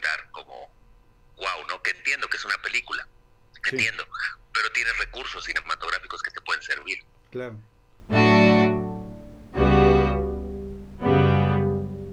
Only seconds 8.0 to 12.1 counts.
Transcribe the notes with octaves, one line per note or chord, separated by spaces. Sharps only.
A2 F#3 A3 D4 F#4
C#2 C#3 G3 B3 F#4
F#2 C#3 G3 B3